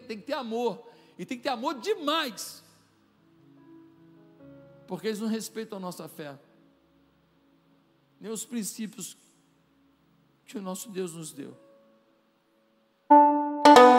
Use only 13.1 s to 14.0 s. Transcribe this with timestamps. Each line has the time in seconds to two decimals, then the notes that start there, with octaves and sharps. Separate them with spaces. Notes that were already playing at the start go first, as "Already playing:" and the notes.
Already playing: D4
13.65 D4
13.76 B3